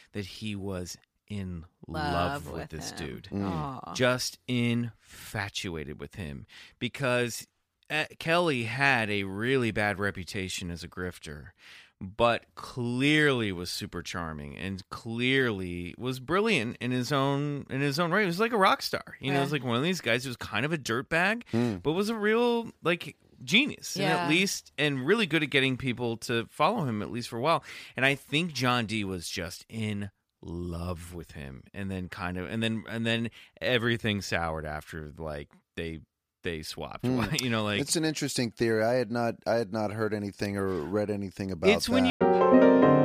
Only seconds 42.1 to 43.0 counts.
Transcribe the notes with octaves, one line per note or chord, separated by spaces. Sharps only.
F#3 G4 A#4
A4 C5
C4 D#5
A#4 D5
D3 C5 D#5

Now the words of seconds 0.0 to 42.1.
that he was in love, Love with, with this him. dude Mm. Just infatuated with him because Uh, Kelly had a really bad reputation as a grifter, but clearly was super charming and clearly was brilliant in his own in his own right. He was like a rock star. You know, he was like one of these guys who was kind of a dirtbag, hmm. but was a real like genius and at least and really good at getting people to follow him at least for a while. And I think John Dee was just in love with him and then kind of and then and then everything soured after like they they swapped. Hmm. You know like It's an interesting theory. I had not I had not heard anything or read anything about it's when that,